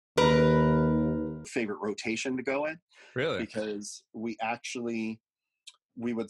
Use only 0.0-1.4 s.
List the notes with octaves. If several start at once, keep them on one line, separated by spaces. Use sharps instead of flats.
D#2 A#4 B4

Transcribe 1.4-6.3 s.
favorite rotation to go in really? because we actually we would